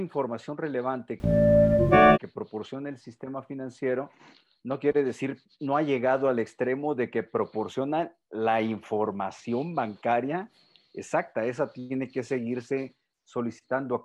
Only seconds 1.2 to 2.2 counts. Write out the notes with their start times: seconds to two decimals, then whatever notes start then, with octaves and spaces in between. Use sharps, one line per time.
1.24 A1 D5
1.79 F#1 F4
1.92 D#3 A3 F#4 C#5 D5 E5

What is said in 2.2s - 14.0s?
que proporciona el sistema financiero no quiere decir, no ha llegado al extremo de que proporciona la información bancaria exacta. Esa tiene que seguirse solicitando